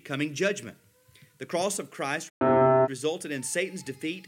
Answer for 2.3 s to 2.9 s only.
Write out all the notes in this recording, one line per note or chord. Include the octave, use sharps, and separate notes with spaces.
C3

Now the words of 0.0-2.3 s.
coming judgment. The cross of Christ